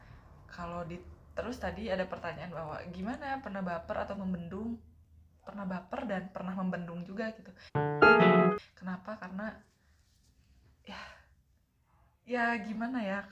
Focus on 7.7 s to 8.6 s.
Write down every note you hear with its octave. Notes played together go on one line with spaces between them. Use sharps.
D3
A3 A#3 G#4 F6
F3 F#3 B4 E5